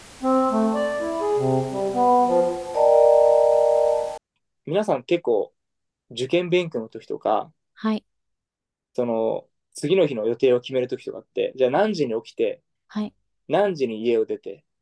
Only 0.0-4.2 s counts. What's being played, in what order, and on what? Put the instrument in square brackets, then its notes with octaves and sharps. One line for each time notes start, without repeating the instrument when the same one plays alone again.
[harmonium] C4
A3
D5
E4
G#4
C3
G3
B3
F3
[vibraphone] A#4 D5 D#5 G5 A5 A#5